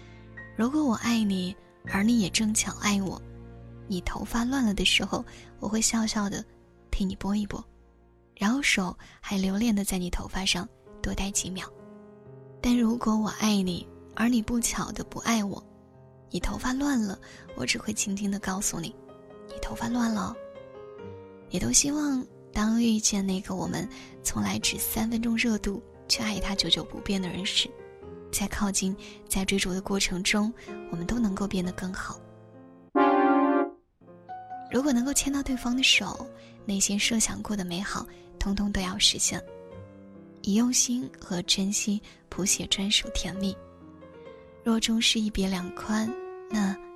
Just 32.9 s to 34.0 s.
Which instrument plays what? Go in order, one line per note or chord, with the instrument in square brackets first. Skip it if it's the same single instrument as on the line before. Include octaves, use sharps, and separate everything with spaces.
[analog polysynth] C#4 D4 F4 G4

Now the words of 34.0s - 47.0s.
如果能够牵到对方的手，内心设想过的美好，通通都要实现。以用心和珍惜谱写专属甜蜜。若终是一别两宽，那